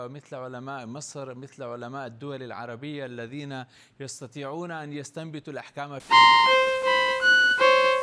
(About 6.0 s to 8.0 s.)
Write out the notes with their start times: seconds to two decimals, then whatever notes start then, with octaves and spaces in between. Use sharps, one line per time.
6.11 A#5 C6
6.48 C5
6.83 C5 B5
7.22 F#6
7.59 C5 C#5